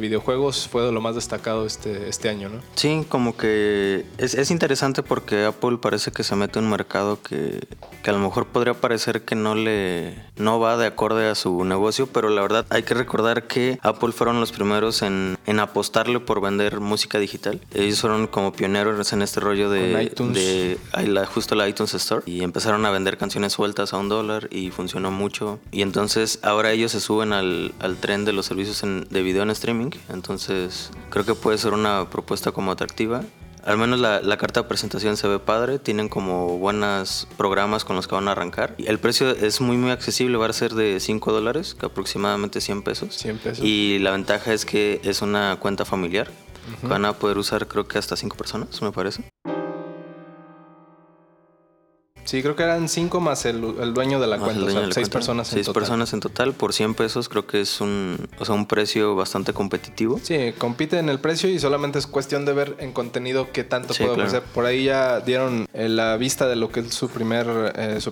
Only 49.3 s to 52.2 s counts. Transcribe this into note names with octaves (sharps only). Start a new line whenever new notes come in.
E3 F3 D4 D#4 G4 C5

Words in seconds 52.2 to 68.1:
Sí, creo que eran cinco más el, el dueño de la Más cuenta, o sea, seis cuenta. personas en Seis total. personas en total por 100 pesos creo que es un, o sea, un precio bastante competitivo. Sí, compite en el precio y solamente es cuestión de ver en contenido qué tanto Sí, puede claro. ofrecer. Por ahí ya dieron eh, la vista de lo que es su primer eh, su